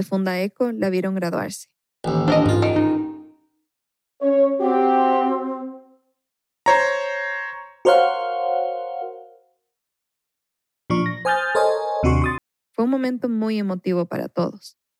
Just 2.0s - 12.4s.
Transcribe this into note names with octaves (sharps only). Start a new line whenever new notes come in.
A1 D#2
C4 D4 A#4 D#5
A1 G#2 F4
D#3
D#4
C#4 C#5
C4 F#4 G4
C5 C#5 A#5
F#4 A#4 C5 C#5 F5 F#5
A#2 F3 D4 C#6
A#6
C5 G#5 D#6 F6 G6 A6
A4 A#4 C5 C#5 D#5 G#5
D#2 C3 D4 F#4 C6 C#6
C6 D#6 A6